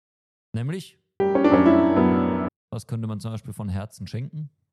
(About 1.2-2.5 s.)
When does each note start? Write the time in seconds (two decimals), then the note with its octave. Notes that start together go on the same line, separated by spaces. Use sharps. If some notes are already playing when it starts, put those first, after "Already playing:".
Already playing: F#2 G3 G4
1.35 C#4
1.44 D4
1.51 F#2 C#4
1.66 E4
1.96 F#2 B3